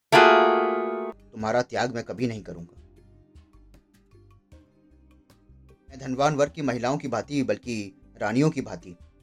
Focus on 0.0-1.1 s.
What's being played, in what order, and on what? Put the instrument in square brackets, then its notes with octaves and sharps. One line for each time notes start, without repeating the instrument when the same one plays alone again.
[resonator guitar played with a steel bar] A3 A#3 F4 F#4 G#4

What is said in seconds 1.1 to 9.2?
तुम्हारा त्याग मैं कभी नहीं करूँगा। मैं धनवान वर्ग की महिलाओं की भांति, बल्कि रानियों की भांति